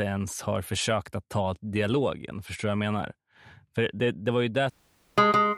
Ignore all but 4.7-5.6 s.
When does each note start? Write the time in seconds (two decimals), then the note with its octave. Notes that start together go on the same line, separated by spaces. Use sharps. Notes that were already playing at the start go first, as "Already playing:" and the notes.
5.18 G#3
5.34 G#3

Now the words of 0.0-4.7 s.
ens har försökt att ta dialogen. Förstår du vad jag menar? För det, det var ju det